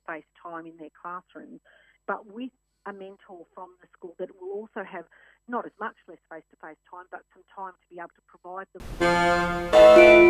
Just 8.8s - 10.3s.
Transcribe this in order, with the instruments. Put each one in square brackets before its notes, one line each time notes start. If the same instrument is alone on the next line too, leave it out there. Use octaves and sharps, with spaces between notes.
[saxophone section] F3
[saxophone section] E3 A3 [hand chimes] D#5 F#5
[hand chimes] F4 D7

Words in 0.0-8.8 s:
face time in their classrooms, but with a mentor from the school that will also have not as much less face to face time, but some time to be able to provide the